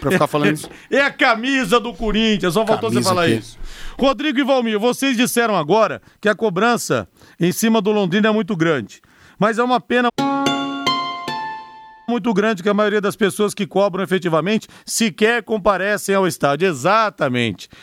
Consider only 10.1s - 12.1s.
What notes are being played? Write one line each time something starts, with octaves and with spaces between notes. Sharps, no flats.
C#4
F5
C6
A5